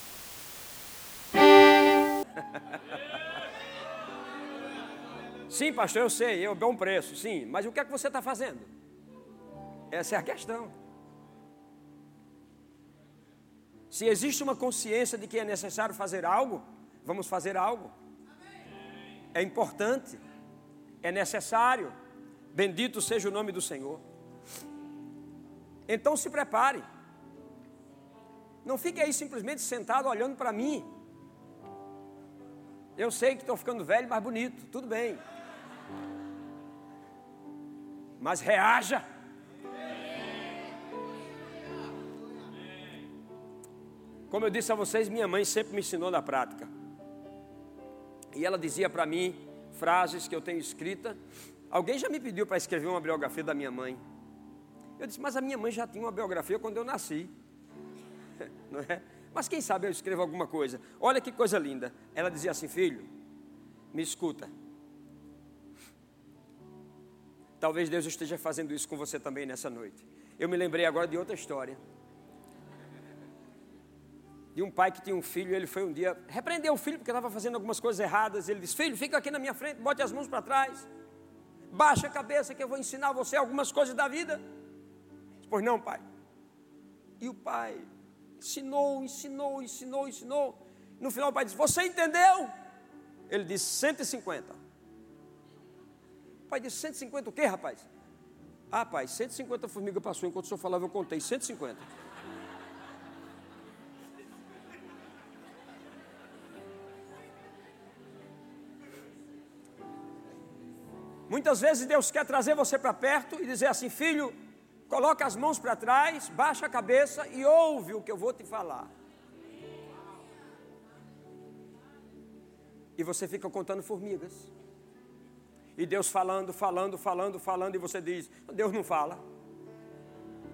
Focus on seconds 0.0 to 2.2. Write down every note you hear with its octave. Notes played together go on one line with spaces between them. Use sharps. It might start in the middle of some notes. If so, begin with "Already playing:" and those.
D4 G4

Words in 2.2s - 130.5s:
sim, pastor, eu sei, eu dou um preço, sim, mas o que é que você está fazendo? Essa é a questão. Se existe uma consciência de que é necessário fazer algo, vamos fazer algo. É importante, é necessário. Bendito seja o nome do Senhor. Então se prepare. Não fique aí simplesmente sentado olhando para mim. Eu sei que estou ficando velho, mas bonito, tudo bem. Mas reaja. Como eu disse a vocês, minha mãe sempre me ensinou na prática. E ela dizia para mim frases que eu tenho escrita. Alguém já me pediu para escrever uma biografia da minha mãe. Eu disse, mas a minha mãe já tinha uma biografia quando eu nasci. Não é? Mas quem sabe eu escrevo alguma coisa. Olha que coisa linda. Ela dizia assim: Filho, me escuta. Talvez Deus esteja fazendo isso com você também nessa noite. Eu me lembrei agora de outra história. De um pai que tinha um filho, ele foi um dia repreender o filho porque estava fazendo algumas coisas erradas. Ele disse: Filho, fica aqui na minha frente, bote as mãos para trás, baixa a cabeça que eu vou ensinar você algumas coisas da vida. Pois não, pai. E o pai ensinou, ensinou, ensinou, ensinou. No final o pai disse: Você entendeu? Ele disse: 150. O pai disse: 150 o quê, rapaz? Ah, pai, 150 formigas passou enquanto o senhor falava, eu contei 150. Muitas vezes Deus quer trazer você para perto e dizer assim: Filho, Coloca as mãos para trás, baixa a cabeça e ouve o que eu vou te falar. E você fica contando formigas. E Deus falando, falando, falando, falando, e você diz: Deus não fala.